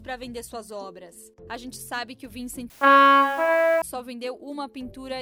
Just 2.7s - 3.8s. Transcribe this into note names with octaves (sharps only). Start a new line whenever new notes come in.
C#4
E4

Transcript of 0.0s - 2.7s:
para vender suas obras. A gente sabe que o Vincent